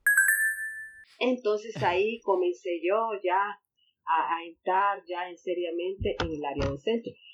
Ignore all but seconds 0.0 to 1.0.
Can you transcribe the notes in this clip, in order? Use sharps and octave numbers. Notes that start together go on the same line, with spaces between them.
G#6
G6
A6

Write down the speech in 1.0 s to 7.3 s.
Entonces ahí comencé yo ya a, entrar ya en seriamente en el área docente.